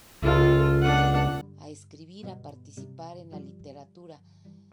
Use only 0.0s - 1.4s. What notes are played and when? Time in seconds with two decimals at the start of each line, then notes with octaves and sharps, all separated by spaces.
0.23 C#2 F4 A4
0.82 D4 F#5